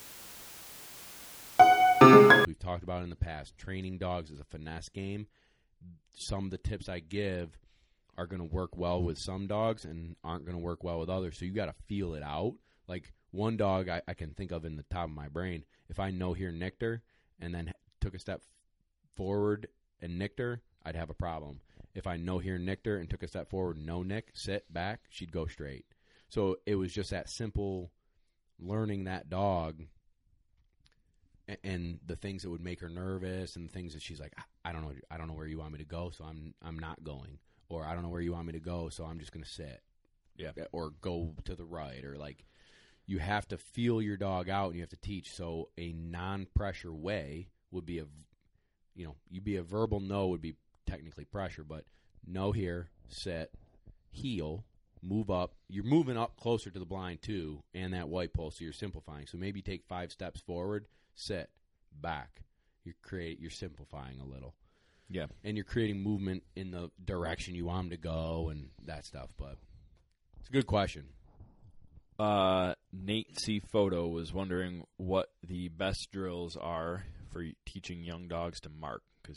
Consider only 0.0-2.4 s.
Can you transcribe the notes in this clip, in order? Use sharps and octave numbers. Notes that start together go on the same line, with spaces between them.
F#5
C3
G#3
G#6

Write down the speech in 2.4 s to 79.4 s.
We've talked about in the past. Training dogs is a finesse game. Some of the tips I give are going to work well with some dogs and aren't going to work well with others. So you got to feel it out. Like one dog I, I can think of in the top of my brain. If I know here her and then took a step forward and her, I'd have a problem. If I know here her and took a step forward, no nick, sit back, she'd go straight. So it was just that simple learning that dog a- and the things that would make her nervous and the things that she's like I- I don't know I don't know where you want me to go so I'm I'm not going. Or I don't know where you want me to go so I'm just going to sit. Yeah. or go to the right or like you have to feel your dog out and you have to teach. So a non-pressure way would be a you know you'd be a verbal no would be technically pressure but no here sit heel move up you're moving up closer to the blind too and that white pole so you're simplifying so maybe take five steps forward sit back You're create you're simplifying a little Yeah. and you're creating movement in the direction you want them to go and that stuff but it's a good question Uh, Nate C. Photo was wondering what the best drills are for teaching young dogs to mark because